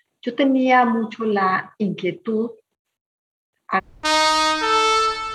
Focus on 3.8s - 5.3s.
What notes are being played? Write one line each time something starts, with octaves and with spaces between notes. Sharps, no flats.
D#4
A4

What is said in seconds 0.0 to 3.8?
yo tenía mucho la inquietud a